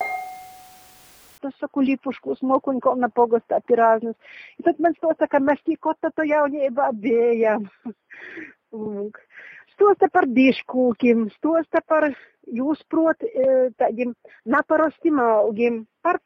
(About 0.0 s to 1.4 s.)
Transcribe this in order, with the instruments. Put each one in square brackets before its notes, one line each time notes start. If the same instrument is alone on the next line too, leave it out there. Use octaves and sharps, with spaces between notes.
[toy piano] F#5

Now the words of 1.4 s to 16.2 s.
tas saku lipušku smokuņu na pogostā pirāžnas. I tad man stosta, ka mēs tikko to jaunībā bijām. Stosta par diškūkiem, stosta par jūs prot tādiem naparostim augiem, par